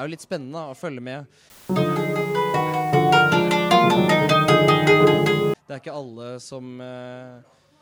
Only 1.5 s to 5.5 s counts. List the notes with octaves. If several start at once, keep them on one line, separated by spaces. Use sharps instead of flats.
F#3
D3 F3 D#4
G#4
G#4
B4
D#3 F#4
F#4
D3 F3 F#4
A#4
F3 G#3 D4
D4
F#3 A#3 F4
F3 G#3
D4
D#3 F#3
D#3 D#4
D3
D#3 D#4
D3 F3 G#4
D#3 D#4
D#3 G#4
D3 F3
G#4
F3 G#3
G#4